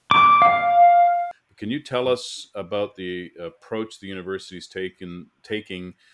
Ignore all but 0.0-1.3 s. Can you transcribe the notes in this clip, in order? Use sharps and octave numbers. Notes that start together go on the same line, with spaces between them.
D6
F5